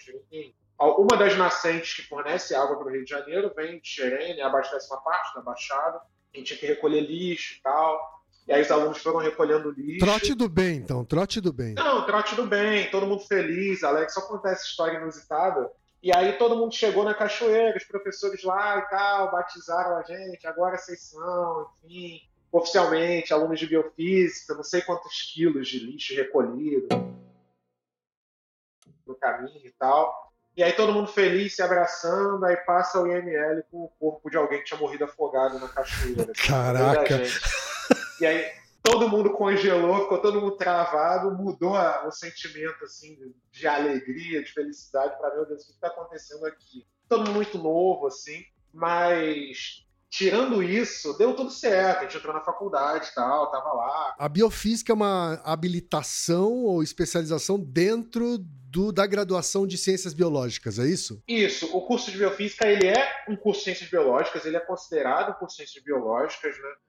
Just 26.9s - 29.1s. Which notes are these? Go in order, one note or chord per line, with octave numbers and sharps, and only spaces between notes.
B1 F#3 B3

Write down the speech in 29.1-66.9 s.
no caminho e tal. E aí todo mundo feliz, se abraçando, aí passa o IML com o corpo de alguém que tinha morrido afogado na cachoeira. Caraca! E aí todo mundo congelou, ficou todo mundo travado, mudou o sentimento assim de alegria, de felicidade para meu Deus, o que está acontecendo aqui? Todo muito novo, assim, mas tirando isso, deu tudo certo. A gente entrou na faculdade e tal, tava lá. A biofísica é uma habilitação ou especialização dentro do, da graduação de ciências biológicas, é isso? Isso. O curso de biofísica ele é um curso de ciências biológicas, ele é considerado um curso de ciências biológicas, né?